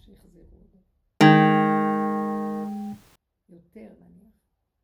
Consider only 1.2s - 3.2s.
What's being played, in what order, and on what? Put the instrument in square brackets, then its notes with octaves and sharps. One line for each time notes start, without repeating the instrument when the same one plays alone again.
[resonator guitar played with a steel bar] D#3 [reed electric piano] G#3 G5 G#6